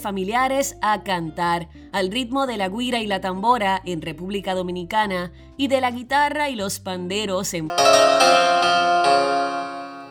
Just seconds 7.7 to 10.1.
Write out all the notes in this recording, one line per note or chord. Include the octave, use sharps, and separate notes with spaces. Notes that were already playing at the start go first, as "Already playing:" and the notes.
Already playing: F3
C#3 D#5
E5
D#4 D#5
F3 C4 C5
F3
C#3